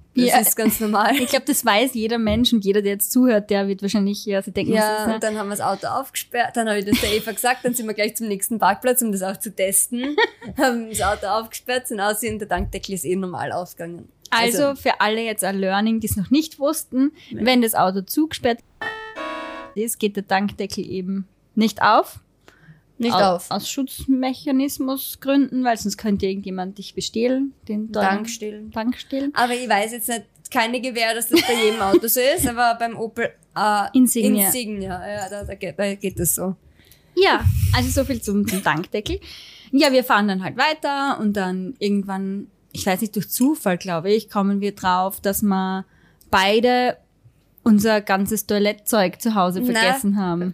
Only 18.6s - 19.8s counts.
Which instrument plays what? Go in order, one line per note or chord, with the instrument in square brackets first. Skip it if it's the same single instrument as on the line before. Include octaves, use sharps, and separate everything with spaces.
[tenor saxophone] A4 [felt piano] A6 A#6
[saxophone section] B3 C#4 D#4 [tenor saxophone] E4 [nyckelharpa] C#5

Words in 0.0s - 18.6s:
Das Ja. ist ganz normal. Ich glaube, das weiß jeder Mensch und jeder, der jetzt zuhört, der wird wahrscheinlich ja, sie denken, was Ja, ist und das? dann haben wir das Auto aufgesperrt, dann habe ich das der Eva gesagt, dann sind wir gleich zum nächsten Parkplatz, um das auch zu testen. haben das Auto aufgesperrt, sind aussehen, der Tankdeckel ist eh normal aufgegangen. Also für alle jetzt ein Learning, die es noch nicht wussten, wenn das Auto zugesperrt